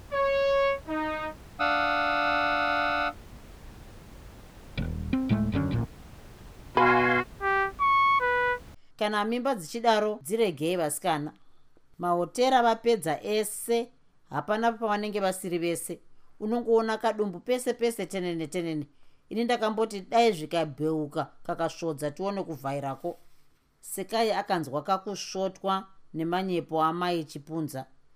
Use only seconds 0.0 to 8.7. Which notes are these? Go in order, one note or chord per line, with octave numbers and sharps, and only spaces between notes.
C#5
D#4
D4 F5 F#5 D#6 E6
D#1
C4
D1 A2 G#3 A3
D#1 F#2 D3 C#4
D1 A1 A#2
B2 F#4 B4 F5 G#5 C6
G4
C#6
B4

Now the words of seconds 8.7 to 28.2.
Kana mimba dzichidaro dziregei vasikana mahotera vapedza ese hapana pavanenge vasiri vese. Unongoona kadumbu pese pese tenene tenene. Ini ndakamboti dai zvikabheuka kakasvodza tione kuvhairako. Sekai akanzwa kakusvotwa nemanyepo amai chipunza